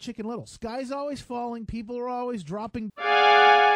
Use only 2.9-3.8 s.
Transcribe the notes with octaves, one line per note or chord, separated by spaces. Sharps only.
G#4 D5 F5 F#5 G#5